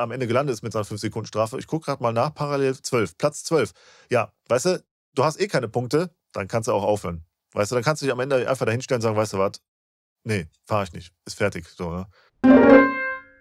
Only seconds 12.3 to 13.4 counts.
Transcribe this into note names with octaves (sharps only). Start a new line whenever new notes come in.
C4
D5
A#4
C#4
C5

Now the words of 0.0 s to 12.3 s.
am Ende gelandet ist mit seiner 5-Sekunden-Strafe. Ich gucke gerade mal nach, parallel 12, Platz 12. Ja, weißt du, du hast eh keine Punkte, dann kannst du auch aufhören. Weißt du, dann kannst du dich am Ende einfach dahinstellen und sagen, weißt du was? Nee, fahre ich nicht. Ist fertig. So, ne?